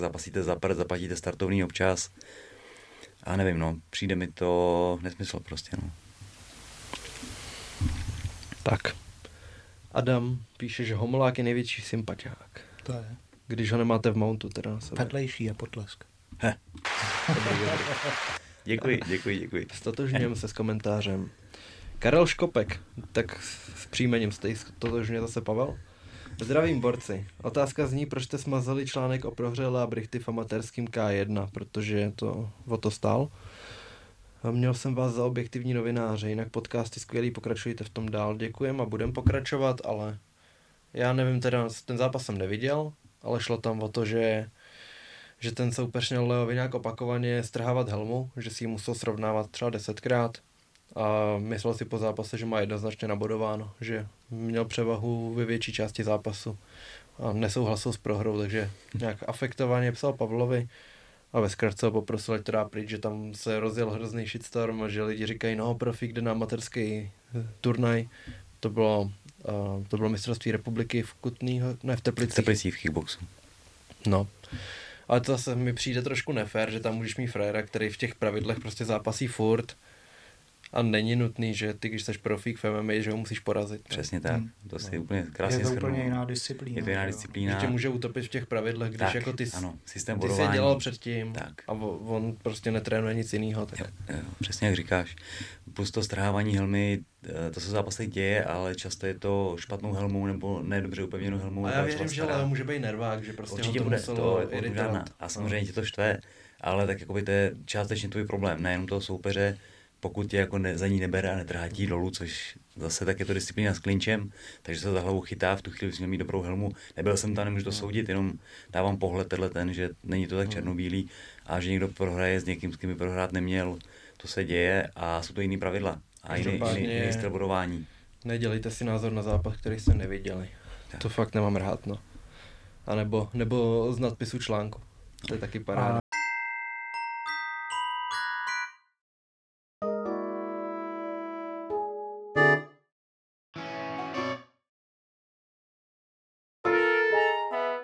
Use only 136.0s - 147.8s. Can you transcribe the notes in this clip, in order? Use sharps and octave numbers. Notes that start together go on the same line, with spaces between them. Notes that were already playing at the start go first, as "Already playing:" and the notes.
A#5 G6 B6 C7 E7
A#5
D#6 G6 B6
B5 F7 F#7
D6 F#6 G#6 A#6
C6 F#6 B6 D7
G#3 A#4 D#5
A#3 E4 F#4 D5
G#4
D3 C4 E4 F#4 G#4 A4 D5
E3 C#4
F#4
B2 C4 C#5 D5
F4 A4 A#4 E6
G#4 D#5 G#5 A#5
B3 E5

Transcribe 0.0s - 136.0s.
zápasíte za prd, zaplatíte startovní občas. A nevím, no, přijde mi to nesmysl prostě, no. Tak. Adam píše, že homolák je největší sympatiák. To je Když ho nemáte v mountu, teda na sebe. vedlejší je potlesk. He. Děkuji, děkuji, děkuji. Stotožňujeme se s komentářem. Karel Škopek, tak s příjmením jste stotožně zase Pavel? Zdravím borci. Otázka zní, proč jste smazali článek o prohře Lea Brichty v amatérským K1, protože to o to stál. Měl jsem vás za objektivní novináře, jinak podcasty skvělý, pokračujte v tom dál. Děkujem a budem pokračovat, ale já nevím, teda ten zápas jsem neviděl, ale šlo tam o to, že že ten soupeř měl Leovi nějak opakovaně strhávat helmu, že si ji musel srovnávat třeba desetkrát a myslel si po zápase, že má jednoznačně nabodováno, že měl převahu ve větší části zápasu a nesouhlasil s prohrou, takže nějak afektovaně psal Pavlovi a ve zkratce ho poprosil, ať to dá pryč, že tam se rozjel hrozný shitstorm a že lidi říkají, no profík jde na amatérský eh, turnaj, to bylo, uh, to bylo mistrovství republiky v Kutnýho, ne v Teplicích. Teplicích v kickboxu. No. Ale to zase mi přijde trošku nefér, že tam můžeš mít frajera, který v těch pravidlech prostě zápasí furt a není nutný, že ty, když jsi profík v MMA, že ho musíš porazit. Přesně tak. Hmm. To si No. úplně krásně je to shrnul. úplně jiná disciplína. Je to jiná disciplína. Že tě může utopit v těch pravidlech, když Tak, jako ty, ano, systém ty jsi je dělal předtím Tak. a on prostě netrénuje nic jiného. Tak. Jo, jo, přesně jak říkáš. Plus to strhávání helmy, eh, to se v zápasech děje, ale často je to špatnou helmou nebo nedobře upevněnou helmou. A já věřím, že. Leo může být nervák, že prostě Určitě ho to bude, muselo to iritovat. A samozřejmě tě to štve, ale tak jakoby to je částečně tvůj problém, nejenom toho soupeře, pokud tě jako ne, za ní nebere a netrhá ti dolů, což zase tak je to disciplína s klinčem, takže se za hlavu chytá, v tu chvíli bys měl mít dobrou helmu. Nebyl jsem tam, nemůžu to soudit, jenom dávám pohled tenhle ten, že není to tak černobílý a že někdo prohraje s někým, s kým by prohrát neměl, to se děje a jsou to jiný pravidla a jiný, jiný, jiný styl bodování. Nedělejte si názor na zápas, který jste neviděli. Tak. To fakt nemám rád, no. A nebo, nebo z nadpisu článku. To je taky paráda.